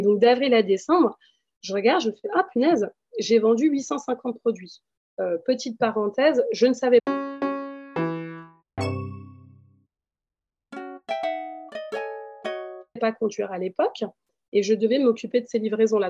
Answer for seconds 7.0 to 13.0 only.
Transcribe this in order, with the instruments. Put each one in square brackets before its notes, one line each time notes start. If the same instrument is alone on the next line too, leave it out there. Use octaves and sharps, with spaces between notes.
[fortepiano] C#4
C#4
E3
[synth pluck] G2 C3 C#6 E7
[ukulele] C#4 F#4
E5 G5
D#4 E5 F#5
D5 D#5
A4 C#5 D#5 G#5
F#4 C#5 D#5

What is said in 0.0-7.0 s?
donc, d'avril à décembre, je regarde, je fais Ah, punaise, j'ai vendu 850 produits. Euh, petite parenthèse, je ne savais